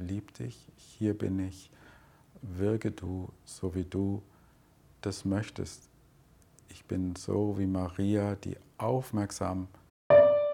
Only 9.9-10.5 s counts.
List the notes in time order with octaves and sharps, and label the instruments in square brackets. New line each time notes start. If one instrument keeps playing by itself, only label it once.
[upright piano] D5